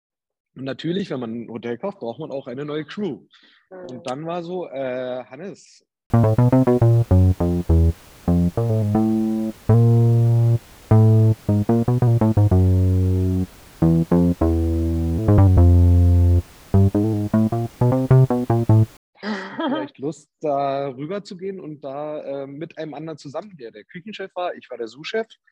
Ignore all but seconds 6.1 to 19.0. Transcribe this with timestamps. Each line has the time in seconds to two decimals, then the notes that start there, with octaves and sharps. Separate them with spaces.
6.14 A#2
6.23 A2
6.38 B2
6.52 C3
6.67 B2
6.81 A#2
7.11 F#2
7.40 F2
7.69 E2
8.28 F2
8.57 A#2
8.69 A2
8.82 G#2
8.95 A2
9.69 A2
9.74 A#2
10.91 A2
11.49 G#2
11.69 A#2
11.88 B2
12.02 B2
12.07 A#2
12.21 A2
12.37 G#2
12.51 F#2
13.82 E2
14.11 F2
14.41 E2
15.18 A2
15.28 G#2
15.38 G2
15.47 F#2
15.57 F2
16.74 G2
16.94 G#2
17.04 A2
17.13 G#2
17.33 A2
17.52 A#2
17.81 B2
17.92 C3
18.11 C3
18.30 B2
18.50 A#2
18.69 A2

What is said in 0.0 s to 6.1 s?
Und natürlich, wenn man ein Hotel kauft, braucht man auch eine neue Crew. Und dann war so, äh, Hannes,